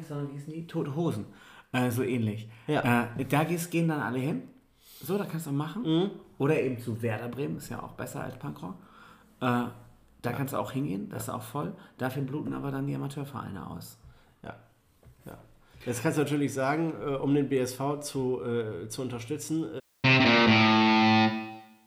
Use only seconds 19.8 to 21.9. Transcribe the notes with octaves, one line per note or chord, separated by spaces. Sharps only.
C3
C3
A#2
A2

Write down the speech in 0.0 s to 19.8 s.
sondern wie hießen die? Tote Hosen. Äh, so ähnlich. Ja. Äh, da gehen dann alle hin. So, da kannst du machen. Oder eben zu Werder Bremen, ist ja auch besser als Punkrock. Äh, da kannst du auch hingehen, das ist auch voll. Dafür bluten aber dann die Amateurvereine aus. Ja. ja. Jetzt kannst du natürlich sagen, äh, um den BSV zu, äh, zu unterstützen,